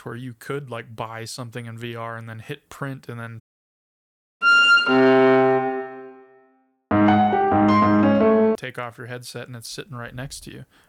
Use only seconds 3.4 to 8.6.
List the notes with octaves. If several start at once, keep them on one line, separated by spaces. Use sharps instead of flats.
F6
C3
G#2
F#5
G4
G#2
C6
G#2
C#4
A3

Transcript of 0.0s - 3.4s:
to where you could like buy something in VR and then hit print and then